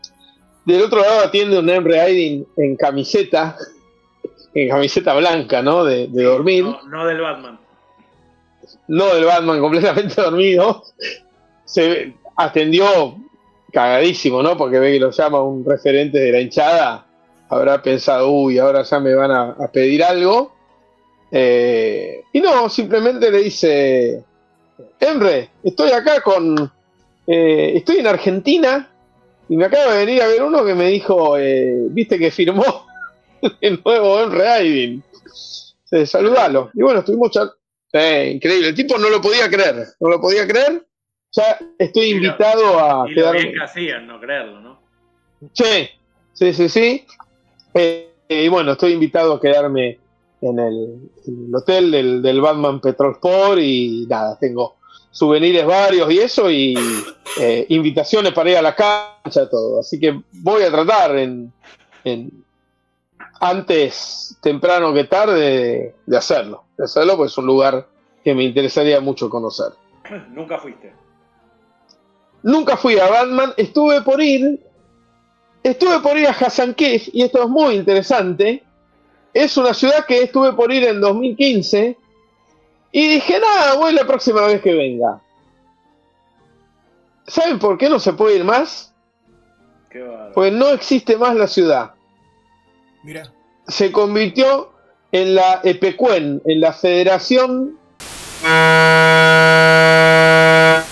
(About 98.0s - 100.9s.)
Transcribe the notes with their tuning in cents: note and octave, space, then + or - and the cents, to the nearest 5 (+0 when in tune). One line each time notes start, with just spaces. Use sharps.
E3 -40 C#6 +20